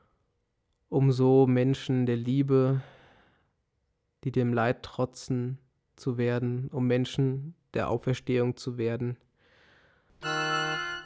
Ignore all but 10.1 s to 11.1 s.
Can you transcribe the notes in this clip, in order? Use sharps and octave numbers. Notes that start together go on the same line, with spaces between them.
D#3 F4 E6 F#6